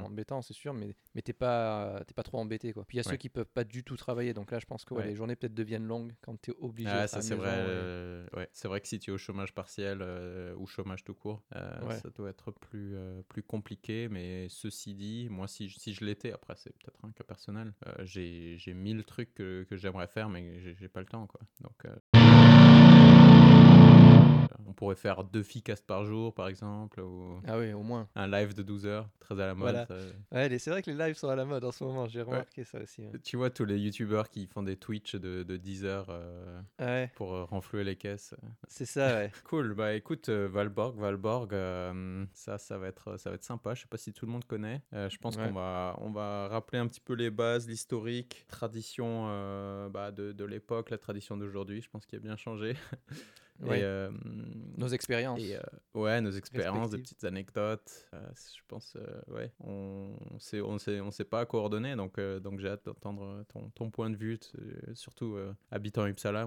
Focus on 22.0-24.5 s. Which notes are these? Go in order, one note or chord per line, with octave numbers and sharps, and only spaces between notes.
A#2 D3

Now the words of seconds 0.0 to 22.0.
embêtant, c'est sûr, mais mais t'es pas, t'es pas trop embêté quoi. Puis il y a ceux qui peuvent pas du tout travailler, donc là, je pense que ouais, Ouais. les journées peut-être deviennent longues quand tu es obligé. Ah, ça c'est vrai. euh, ouais. C'est vrai que si tu es au chômage partiel euh, ou chômage tout court, euh, ça doit être plus, plus compliqué. Mais ceci dit, moi si, je- si je l'étais, après c'est peut-être un cas personnel, j'ai mille trucs que, que j'aimerais faire mais j'ai pas le temps. quoi. Donc